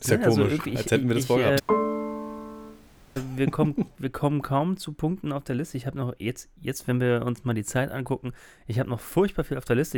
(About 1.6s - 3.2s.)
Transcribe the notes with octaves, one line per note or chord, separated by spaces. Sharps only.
A3 D4 C6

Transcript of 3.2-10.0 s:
Äh, wir, kommen, wir kommen kaum zu Punkten auf der Liste. Ich habe noch jetzt, jetzt, wenn wir uns mal die Zeit angucken, ich habe noch furchtbar viel auf der Liste.